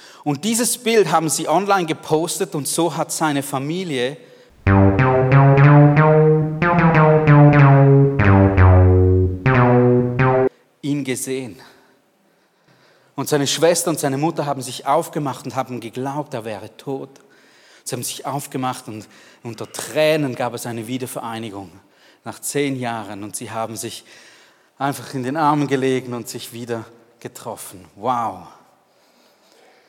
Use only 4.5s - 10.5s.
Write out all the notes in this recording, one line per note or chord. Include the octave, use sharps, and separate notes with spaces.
G2
C3
C#3
C#3
D3
D#3
F3
E3
D#3
D3
D3
C#3
G#2
G2
F#2
C3
B2
C3